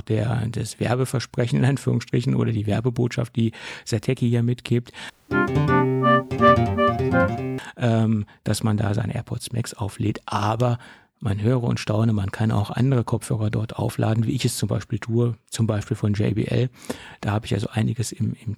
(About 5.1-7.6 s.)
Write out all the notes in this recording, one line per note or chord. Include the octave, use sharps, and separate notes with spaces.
C3 G3 D4 F4
C3
D3
C3 F3 A#3 D4
A#3 G4 D5
C3
A#2 A#3 G4 D5
C3
A#2
G2
A#3 G4 D5
A#2
C3
A#2 F3 C4 F4 C5
G2
A#2
C3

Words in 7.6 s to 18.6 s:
ähm, dass man da seine AirPods Max auflädt. Aber man höre und staune, man kann auch andere Kopfhörer dort aufladen, wie ich es zum Beispiel tue, zum Beispiel von JBL. Da habe ich also einiges im, im